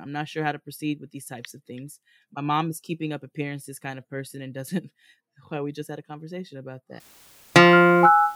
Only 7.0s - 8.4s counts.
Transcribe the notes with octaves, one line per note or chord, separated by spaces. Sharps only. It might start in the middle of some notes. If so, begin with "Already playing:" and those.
F3
F6
G#5 E6 F#6